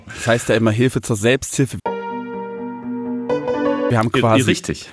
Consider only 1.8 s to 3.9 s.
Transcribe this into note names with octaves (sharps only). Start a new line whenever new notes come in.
G3 A#4
B2
G3
B2
B2
B2
D3 B4
B4
D4
C#5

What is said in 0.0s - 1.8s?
Das heißt ja immer Hilfe zur Selbsthilfe.